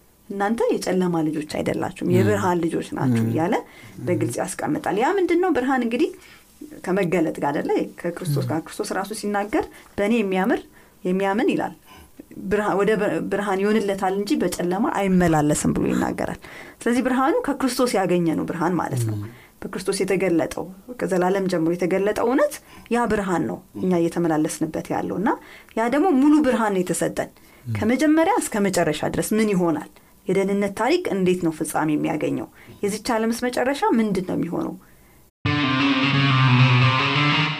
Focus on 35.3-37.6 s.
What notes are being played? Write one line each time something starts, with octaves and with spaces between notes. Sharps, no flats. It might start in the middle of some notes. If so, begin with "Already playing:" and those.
D3
C3
C#3
C3
C#3
C#3
C3
B2
C3
B2
C3
C#3
D3
D#3